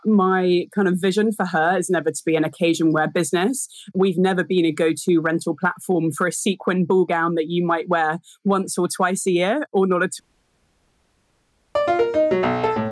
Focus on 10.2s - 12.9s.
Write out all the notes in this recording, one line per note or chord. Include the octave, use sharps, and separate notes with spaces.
D5
F4
A#4
D#4
F#3
B1
A4
A2